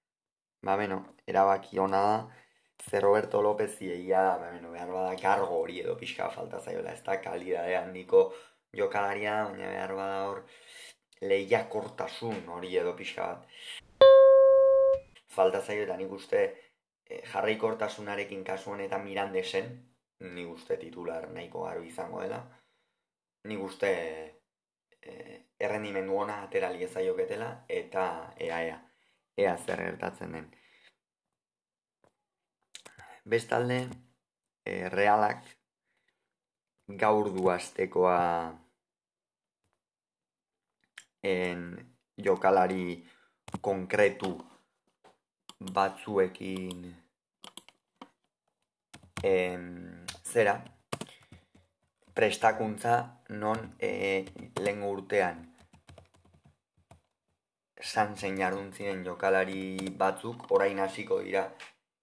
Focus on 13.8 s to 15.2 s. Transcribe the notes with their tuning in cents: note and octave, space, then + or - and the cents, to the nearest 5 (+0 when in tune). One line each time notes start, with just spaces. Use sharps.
C5 +45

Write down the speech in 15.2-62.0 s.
falta zaio, eta nik uste jarraikortasunarekin kasu honetan mirandesen, nik uste titular nahiko garo izango dela, nik uste e, errendimendu ona aterali ezaioketela, eta ea, ea, ea zer gertatzen den. Bestalde e, realak gaur du en jokalari konkretu batzuekin en, zera prestakuntza non e, lehen urtean. Santzen jaruntzien jokalari batzuk orain hasiko dira